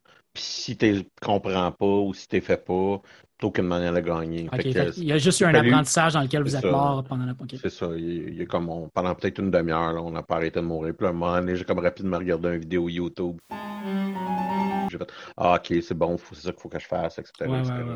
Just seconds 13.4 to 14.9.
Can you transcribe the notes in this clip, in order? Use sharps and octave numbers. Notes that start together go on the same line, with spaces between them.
G#3 A5
G3
F#3 A#5
G#5
A5
G3 A#5
A5
G5